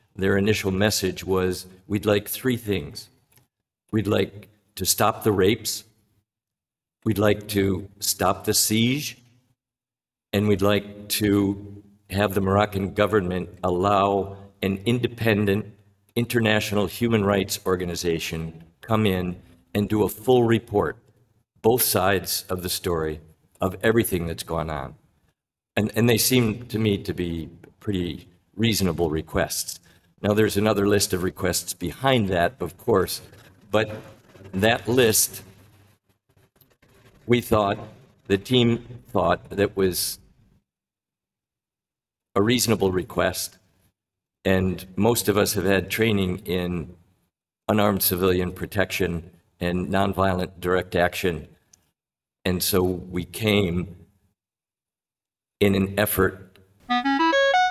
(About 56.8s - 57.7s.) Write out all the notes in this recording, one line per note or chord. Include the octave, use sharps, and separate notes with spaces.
B3
C#4
E4
C#5
F#5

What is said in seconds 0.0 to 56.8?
Their initial message was we'd like three things. We'd like to stop the rapes, we'd like to stop the siege, and we'd like to have the Moroccan government allow an independent international human rights organization come in and do a full report, both sides of the story, of everything that's gone on. And, and they seem to me to be pretty reasonable requests. Now, there's another list of requests behind that, of course, but that list, we thought, the team thought that was a reasonable request. And most of us have had training in unarmed civilian protection and nonviolent direct action. And so we came in an effort